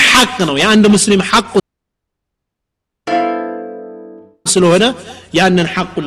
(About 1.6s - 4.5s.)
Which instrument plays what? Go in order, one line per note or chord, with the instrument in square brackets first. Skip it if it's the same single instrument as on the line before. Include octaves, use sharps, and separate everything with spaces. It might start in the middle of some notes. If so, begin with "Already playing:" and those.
[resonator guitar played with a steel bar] G2 B3 E4 A4 C5 F5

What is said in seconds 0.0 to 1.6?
ሐቅ ነው። የአንድ ሙስሊም ሐቁ